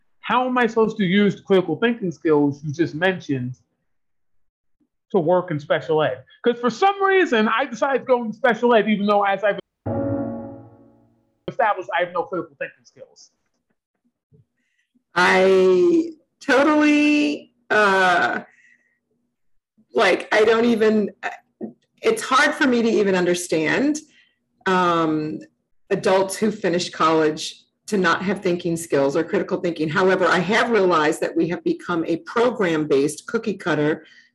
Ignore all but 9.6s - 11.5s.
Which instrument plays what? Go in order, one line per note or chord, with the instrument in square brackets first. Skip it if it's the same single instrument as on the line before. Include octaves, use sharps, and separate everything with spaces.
[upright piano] A#1 A#2 A#3 C#4 E4